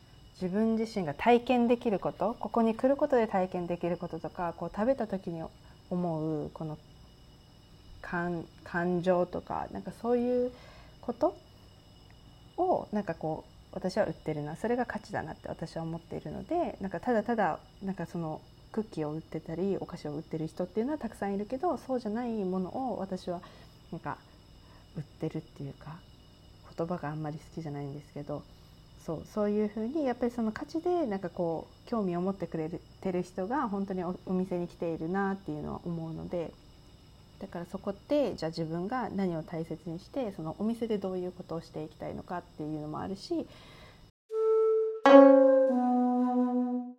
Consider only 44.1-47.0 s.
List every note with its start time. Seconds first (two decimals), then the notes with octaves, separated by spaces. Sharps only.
44.31 A4
45.06 C#4 C5
45.68 B3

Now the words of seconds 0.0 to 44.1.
自分自身が体験できることここに来ることで体験できることとかこう食べた時に思うこの感感情とかなんかそういうことをなんかこう私は売ってるなそれが価値だなって私は思っているのでなんかただただなんかそのクッキーを売ってたりお菓子を売ってる人っていうのはたくさんいるけどそうじゃないものを私はなんか売ってるっていうか言葉があんまり好きじゃないんですけどそうそういうふうにやっぱりその価値でなんかこう興味を持ってくれてる人が本当にお店に来ているなっていうのは思うのでだからそこってじゃあ自分が何を大切にしてそのお店でどういうことをしていきたいのかっていうのもあるし